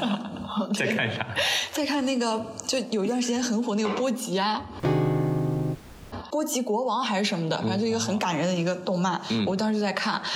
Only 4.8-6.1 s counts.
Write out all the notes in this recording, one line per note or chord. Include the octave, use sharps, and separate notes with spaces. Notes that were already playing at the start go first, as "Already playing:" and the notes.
C3 D#3 D4 E4 F#4 G#4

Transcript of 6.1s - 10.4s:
波吉国王还是什么的，反正就一个很感人的一个动漫，我当时就在看，